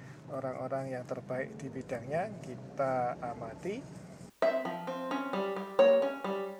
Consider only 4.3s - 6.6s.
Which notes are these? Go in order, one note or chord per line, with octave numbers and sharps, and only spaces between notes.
C4 E5
F3
C4
C#4
G3
G3
A#3 C#5
C#4
G3